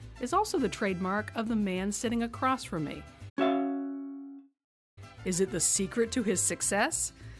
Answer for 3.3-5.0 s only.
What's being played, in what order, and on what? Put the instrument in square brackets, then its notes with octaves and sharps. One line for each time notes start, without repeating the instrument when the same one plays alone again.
[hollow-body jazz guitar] C#4 F#4 E5 F5